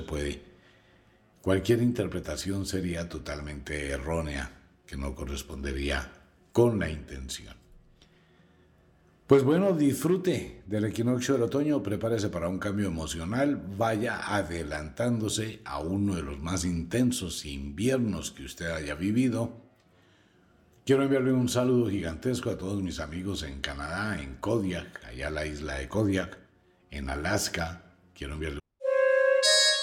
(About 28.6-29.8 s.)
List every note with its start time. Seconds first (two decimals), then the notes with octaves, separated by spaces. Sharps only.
28.82 C5 C#5
29.43 C#5 D#5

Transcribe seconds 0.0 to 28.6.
puede. Cualquier interpretación sería totalmente errónea que no correspondería con la intención. Pues bueno, disfrute del equinoccio del otoño, prepárese para un cambio emocional, vaya adelantándose a uno de los más intensos inviernos que usted haya vivido. Quiero enviarle un saludo gigantesco a todos mis amigos en Canadá, en Kodiak, allá la isla de Kodiak, en Alaska. Quiero enviarle